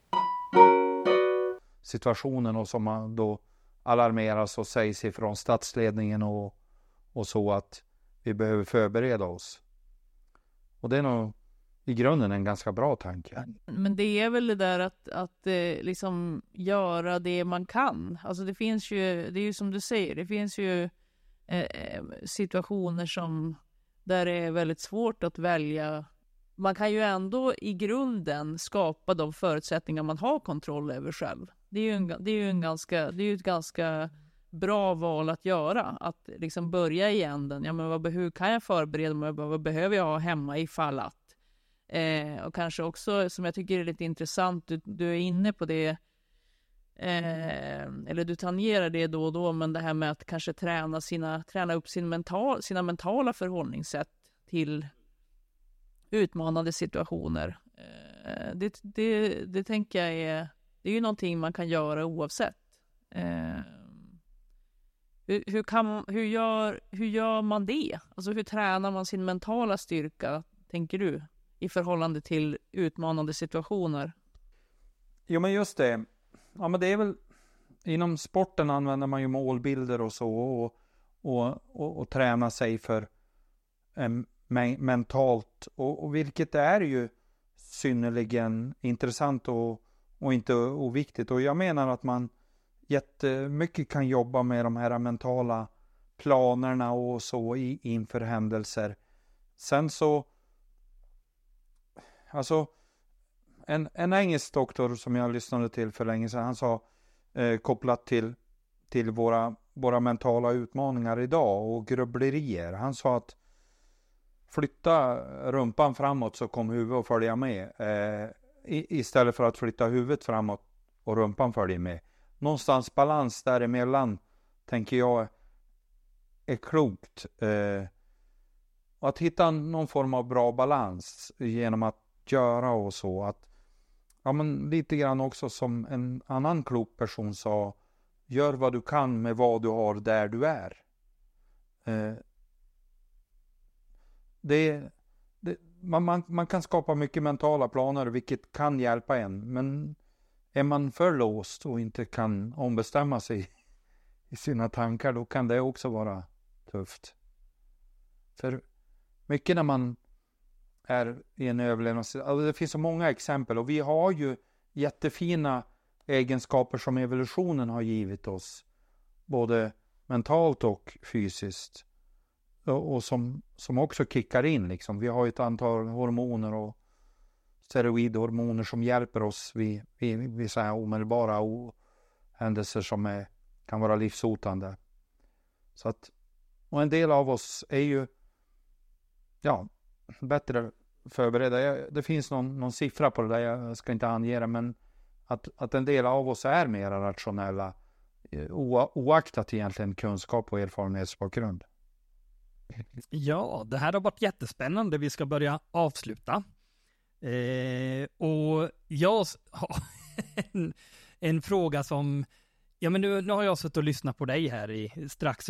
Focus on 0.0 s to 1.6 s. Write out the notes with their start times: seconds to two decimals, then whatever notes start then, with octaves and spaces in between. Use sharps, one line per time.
0.13 B5
0.53 C#4 F#4 A#4
1.05 F#4 B4 D5 D#5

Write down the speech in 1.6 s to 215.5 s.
situationen och som man då alarmeras och sägs ifrån statsledningen och, och så att vi behöver förbereda oss. Och det är nog i grunden en ganska bra tanke. Men det är väl det där att, att eh, liksom göra det man kan. Alltså det finns ju, det är ju som du säger, det finns ju eh, eh situationer som där det är väldigt svårt att välja. Man kan ju ändå i grunden skapa de förutsättningar man har kontroll över själv. Det är ju, en, det är ju, en ganska, det är ett ganska bra val att göra. Att liksom börja i änden. Ja, men vad, hur kan jag förbereda mig? Vad behöver jag ha hemma ifall att? Eh, och kanske också, som jag tycker är lite intressant, du, du är inne på det, eh, eller du tangerar det då och då, men det här med att kanske träna, sina, träna upp sin mental, sina mentala förhållningssätt till utmanande situationer. Eh, det, det, det tänker jag är, det är ju någonting man kan göra oavsett. Eh, hur, hur, kan, hur, gör, hur gör man det? Alltså hur tränar man sin mentala styrka, tänker du? i förhållande till utmanande situationer. Jo, men just det. Ja, men det är väl inom sporten använder man ju målbilder och så och, och, och, och tränar sig för eh, mentalt och, och vilket är ju synnerligen intressant och, och inte oviktigt. Och jag menar att man jättemycket kan jobba med de här mentala planerna och så i, inför händelser. Sen så, alltså en, en engelsk doktor som jag lyssnade till för länge sedan, han sa eh, kopplat till, till våra, våra mentala utmaningar idag och grubblerier. Han sa att flytta rumpan framåt så kommer huvudet att följa med. Eh, istället för att flytta huvudet framåt och rumpan följer med. Någonstans balans däremellan tänker jag är klokt. Eh, att hitta någon form av bra balans genom att göra och så. Att, ja, men lite grann också som en annan klok person sa. Gör vad du kan med vad du har där du är. Eh, det, det, man, man, man, kan skapa mycket mentala planer vilket kan hjälpa en. Men är man för låst och inte kan ombestämma sig i sina tankar då kan det också vara tufft. För mycket när man är i en överlevnadssituation, alltså det finns så många exempel och vi har ju jättefina egenskaper som evolutionen har givit oss. Både mentalt och fysiskt och som, som också kickar in. Liksom. Vi har ett antal hormoner och steroidhormoner som hjälper oss vid, vid, vid så här omedelbara händelser som är, kan vara livshotande. Så att, och en del av oss är ju ja, bättre förberedda. Det finns någon, någon siffra på det där, jag ska inte ange det, men att, att en del av oss är mer rationella eh, oaktat egentligen kunskap och erfarenhetsbakgrund. Ja, det här har varit jättespännande. Vi ska börja avsluta. Eh, och jag har en, en, fråga som, ja men nu, nu har jag suttit och lyssnat på dig här i strax